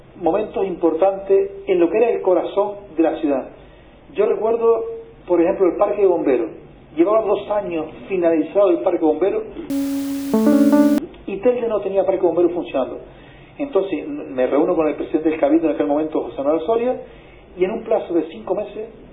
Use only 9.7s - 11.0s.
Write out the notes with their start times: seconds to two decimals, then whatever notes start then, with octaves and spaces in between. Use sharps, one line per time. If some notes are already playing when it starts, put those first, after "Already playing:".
Already playing: C#4
10.34 A3
10.47 D4
10.53 C#4
10.72 D4